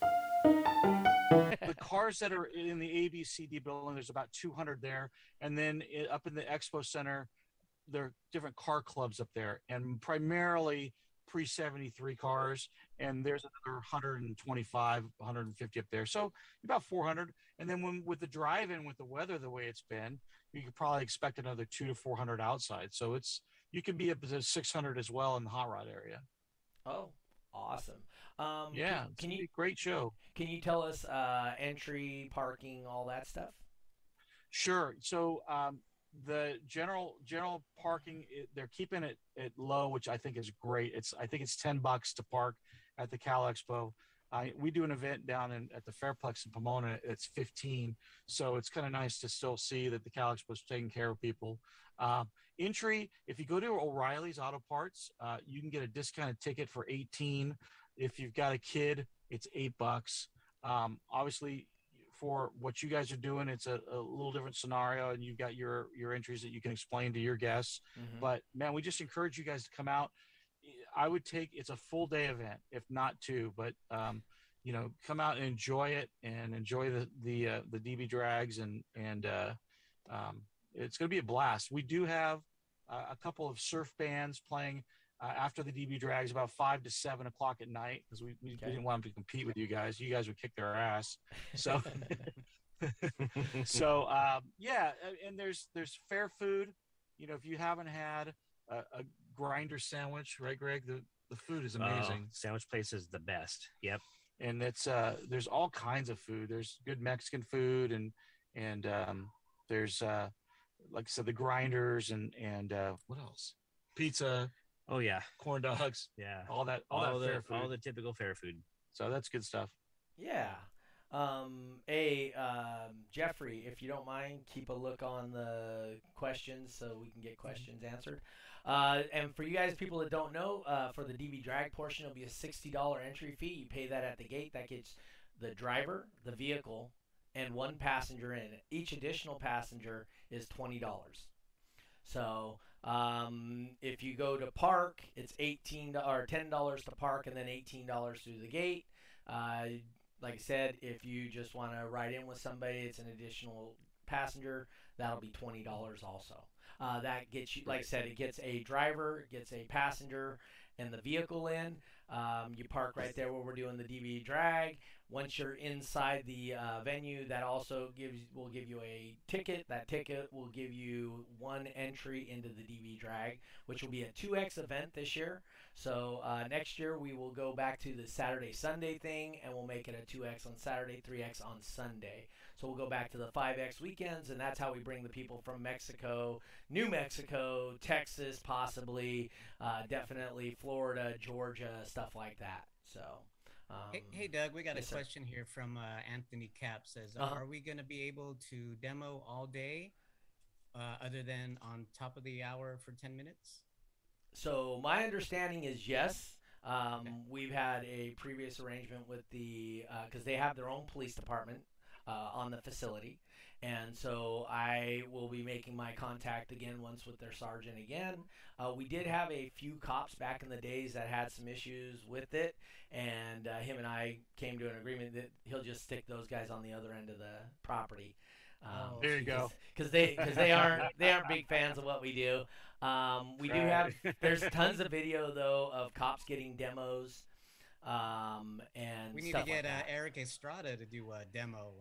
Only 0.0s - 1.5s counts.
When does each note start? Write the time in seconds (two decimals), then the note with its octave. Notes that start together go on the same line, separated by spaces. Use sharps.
0.02 F5
0.44 D#4
0.66 A5
0.84 G3
1.05 F#5
1.31 E3